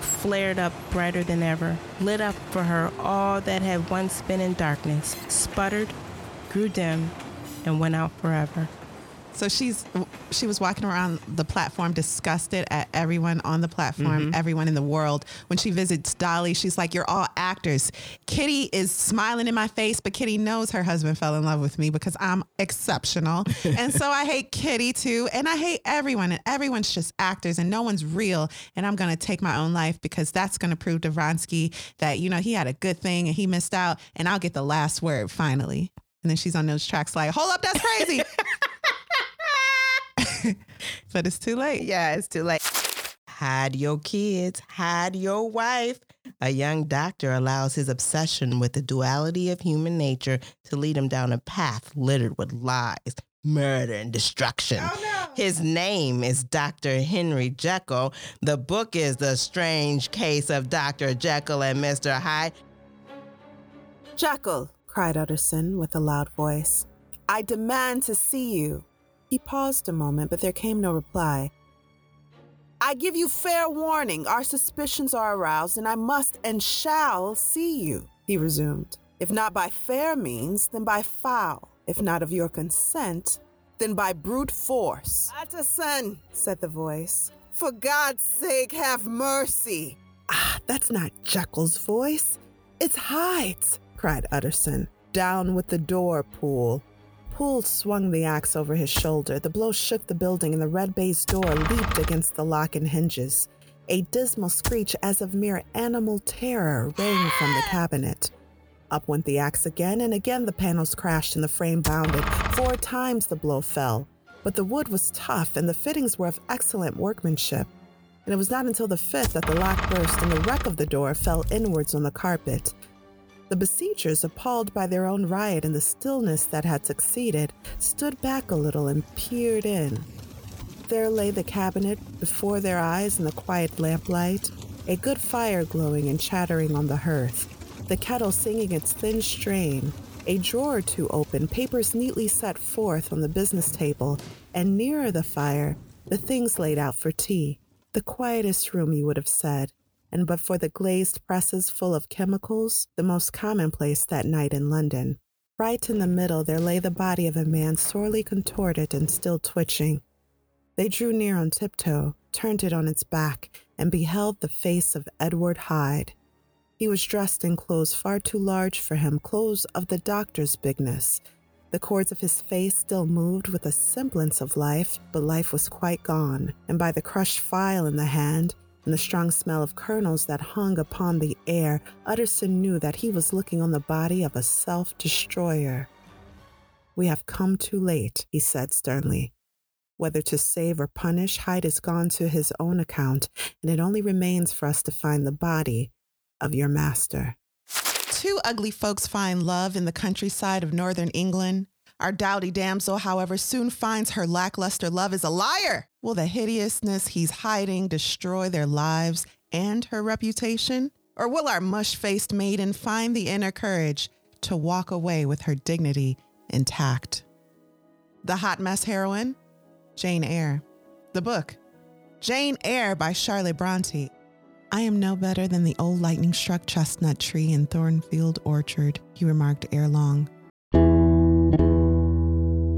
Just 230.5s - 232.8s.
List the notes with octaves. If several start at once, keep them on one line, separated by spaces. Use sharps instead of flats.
E2 E3
D#3
E2 E3